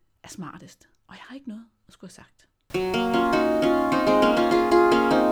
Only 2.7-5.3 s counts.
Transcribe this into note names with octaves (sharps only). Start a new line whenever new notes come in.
F#3
A#3
C#4 F4
D#4 F#4
C#4 F4
C4 D#4
G#3 C4
A#3 C#4
C#4 F4
F4 G#4
F4 G#4
A#3 C#4
C4 D#4